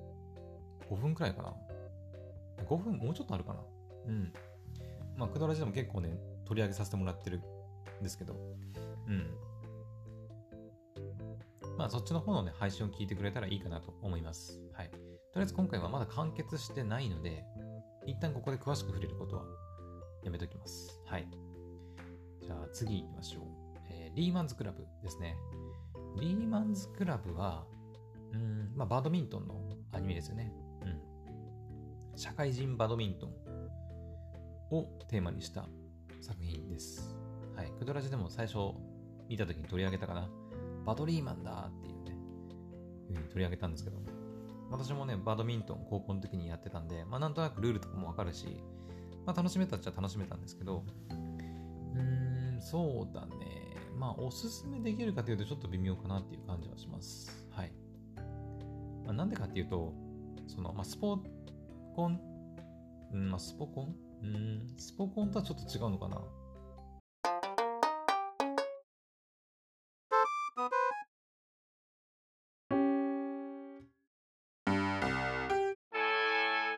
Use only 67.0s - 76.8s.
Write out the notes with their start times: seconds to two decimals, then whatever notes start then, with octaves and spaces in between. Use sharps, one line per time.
67.25 F3
67.43 G3
67.58 A#3
67.83 D#4
68.08 G4
68.40 C#4
68.58 C#5
70.12 A4 C5
70.24 D6
70.57 B3 D#6
70.72 B4 C5
70.91 G#5
72.71 C#4 G4
74.67 G2
75.02 C2
75.50 G4
75.94 A2 A4 G#5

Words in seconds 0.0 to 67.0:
?5 分くらいかな ?5 分？もうちょっとあるかな？うん。まあ、クドラジでも結構ね、取り上げさせてもらってるんですけど、うん。まあ、そっちの方のね、配信を聞いてくれたらいいかなと思います。はい。とりあえず今回はまだ完結してないので、一旦ここで詳しく触れることはやめときます。はい。じゃあ次行きましょう。えー、リーマンズクラブですね。リーマンズクラブは、うん、まあ、バドミントンのアニメですよね。うん。社会人バドミントンをテーマにした作品です。はい。クドラジでも最初見た時に取り上げたかな。バドリーマンだっていうね、ふうに取り上げたんですけど、私もね、バドミントン高校の時にやってたんで、まあなんとなくルールとかもわかるし、まあ、楽しめたっちゃ楽しめたんですけど、うーん、そうだね。まあ、おすすめできるかというとちょっと微妙かなっていう感じはします。はい。まあ、なんでかっていうと、その、まあ、スポコン、うん、まあ、スポコン？うん、スポコンとはちょっと違うのかな？